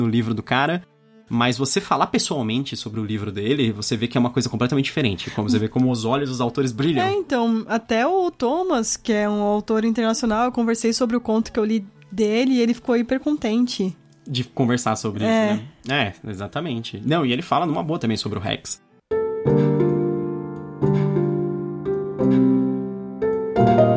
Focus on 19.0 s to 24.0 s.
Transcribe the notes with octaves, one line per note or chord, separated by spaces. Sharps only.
A4
D3 G3 A#3 D4
F4
D3 G3 D4
F4
G4
C3 G3 C4
A4
A#2 G3 A#3 F5
F5
D#5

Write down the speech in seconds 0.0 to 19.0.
No livro do cara. Mas você falar pessoalmente sobre o livro dele, você vê que é uma coisa completamente diferente. Como você vê como os olhos dos autores brilham. É, então, até o Thomas, que é um autor internacional, eu conversei sobre o conto que eu li dele e ele ficou hiper contente. de conversar sobre É. isso, né? É, exatamente. Não, e ele fala numa boa também sobre o Rex.